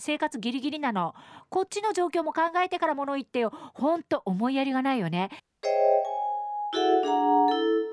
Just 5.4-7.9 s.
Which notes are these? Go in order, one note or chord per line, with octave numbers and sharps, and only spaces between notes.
G#4 C5 C#5 D#5 E5 G5
G#5
E4 F#4 G#4 A4 E5 F#5
D4 G#4 F#5 A#5
E4 A4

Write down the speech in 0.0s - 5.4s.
生活ギリギリなの。こっちの状況も考えてから物言ってよ。ほんと思いやりがないよね。